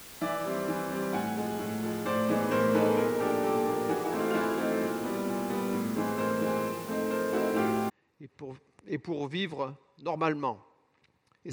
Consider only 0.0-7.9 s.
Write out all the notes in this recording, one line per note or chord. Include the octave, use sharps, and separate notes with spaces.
E3 D5 E5
G3 C4
E3
G3 C4
A2 F#5 G#5
F3 G#3
A2
F3 G#3
A2 C5 D5
E3 G#3 B3 D#4
A2 A#4 C5
E3 G#3 B3 D#4 A4 B4
A#2 G#4 A#4
F3 A#3 D4 G4 A4
A#2 G4 A4
F3 A#3 D4
E3 F#4 G#4
E4 F#4
A3 C4 D#4
F4
F4
E3 E4 F#4
A3 C4 D#4
A#2
G3 B3
A#2
G3 B3
A2
E3 G#3 C4
A2 A#4 C5
E3 G#3 C4
F3
A3 C4 D#4
F3 A#4 C5
A3 C4 D#4 E4 F#4
A2 F4 G4